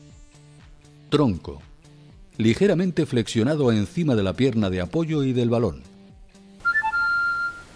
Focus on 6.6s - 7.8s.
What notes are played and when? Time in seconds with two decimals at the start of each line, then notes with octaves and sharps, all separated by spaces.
6.65 F6
6.74 A6
6.83 A5
6.92 F6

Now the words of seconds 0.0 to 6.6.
Tronco. Ligeramente flexionado encima de la pierna de apoyo y del balón.